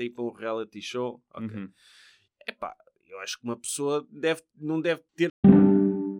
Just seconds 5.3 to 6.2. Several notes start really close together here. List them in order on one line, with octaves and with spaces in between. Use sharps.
G3 C4 D4